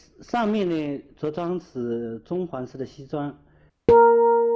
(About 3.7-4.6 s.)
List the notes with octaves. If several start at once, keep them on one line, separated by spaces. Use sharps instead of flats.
A#4